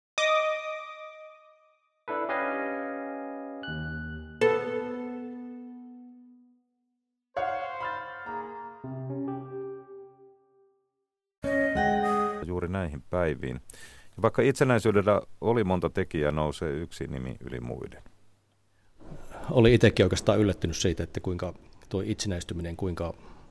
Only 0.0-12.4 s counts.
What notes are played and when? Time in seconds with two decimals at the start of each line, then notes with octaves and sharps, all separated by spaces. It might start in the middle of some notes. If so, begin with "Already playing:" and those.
0.18 D#5 D6 D#6
2.08 D4 E4 A4 B4
2.29 C#4 G4 B4 D#5 F5 G#5
3.63 D#2 F#6
4.41 B3 A4
7.37 C5 C#5 F5 F#5
7.80 B5 F6 A6
8.26 A#3 G#4 A#5
8.84 C3
9.10 C#4
9.28 G4
11.44 C#4 D#5
11.75 G#3 F#5 G5
12.03 D#6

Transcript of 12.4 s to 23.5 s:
juuri näihin päiviin. Vaikka itsenäisyydellä oli monta tekijää, nousee yksi nimi yli muiden. Oli itsekin oikeastaan yllättynyt siitä, että kuinka tuo itsenäistyminen, kuinka